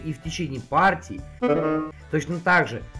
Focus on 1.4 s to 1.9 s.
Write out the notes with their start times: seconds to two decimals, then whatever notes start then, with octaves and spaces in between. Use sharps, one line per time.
1.42 B3
1.48 D3
1.55 E3
1.61 D#3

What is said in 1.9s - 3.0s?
точно так же